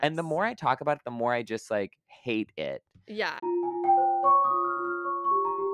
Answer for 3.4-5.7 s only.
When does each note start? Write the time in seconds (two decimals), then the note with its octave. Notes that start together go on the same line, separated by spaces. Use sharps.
3.42 F4 A#5
3.63 G#5
3.69 F4
3.84 G5
3.97 C5
4.23 C#5 C#6
4.44 D#6
4.50 F4
4.64 F6
4.77 F4
4.85 F6
5.04 C#5 C#6
5.24 C#6
5.31 G4
5.45 A#5
5.58 G4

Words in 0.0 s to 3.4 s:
and the more I talk about it the more I just like hate it yeah,